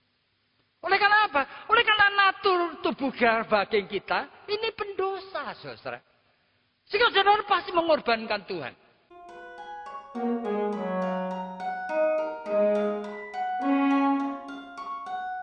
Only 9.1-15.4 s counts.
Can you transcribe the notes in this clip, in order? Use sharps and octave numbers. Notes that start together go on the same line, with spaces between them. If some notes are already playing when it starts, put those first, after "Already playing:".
Already playing: F4
B4
G#5
C#5
A#3 F#4
G#3 G#5
F#3 B5
F5
A#5
F#5
D#4
A#4
G#3 D#4
F5
B5
F#5
C#4 B5
G#5
F4
F5
C#6
F#5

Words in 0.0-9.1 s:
Oleh karena apa? Oleh karena natur tubuh bagian kita ini pendosa, saudara. Sehingga saudara pasti mengorbankan Tuhan.